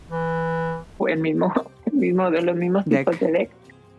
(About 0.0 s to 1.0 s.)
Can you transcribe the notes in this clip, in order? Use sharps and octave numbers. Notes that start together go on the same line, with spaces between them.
E3